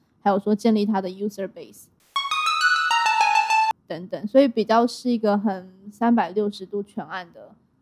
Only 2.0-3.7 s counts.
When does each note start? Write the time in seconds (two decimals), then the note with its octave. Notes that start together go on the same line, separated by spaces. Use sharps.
2.16 C#6
2.31 D#6
2.46 E6
2.61 F#6
2.76 E6
2.91 A#5
3.06 A5
3.21 G#5
3.35 A5
3.50 A5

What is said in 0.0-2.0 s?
还有说建立他的 user base